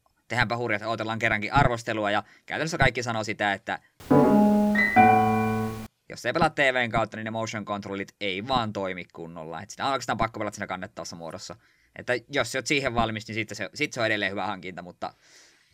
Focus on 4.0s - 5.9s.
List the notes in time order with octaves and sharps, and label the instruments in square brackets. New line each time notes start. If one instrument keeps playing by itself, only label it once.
[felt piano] D3 A3 B3 C#4
G#3
A#6 B6
A2 F#5 F#6 D7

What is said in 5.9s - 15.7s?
jos ei pelaa TVn kautta, niin ne motion controlit ei vaan toimi kunnolla. Että sitä on oikeastaan pakko pelata siinä kannettavassa muodossa. Että jos oot siihen valmis, niin sitten se, sit se on edelleen hyvä hankinta, mutta